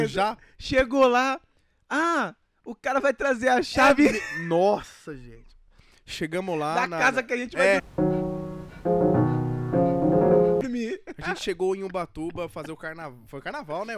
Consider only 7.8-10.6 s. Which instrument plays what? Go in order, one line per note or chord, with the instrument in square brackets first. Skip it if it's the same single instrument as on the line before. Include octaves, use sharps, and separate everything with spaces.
[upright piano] D#3 F#3
F3 G#3
D#3 F#3
B2 D#3
C#3 F3
D#3 F#3
F3 G#3
F#3 A#3
F3 G#3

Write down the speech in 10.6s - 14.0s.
dormir. A gente chegou em Ubatuba fazer o carnaval. Foi carnaval, né?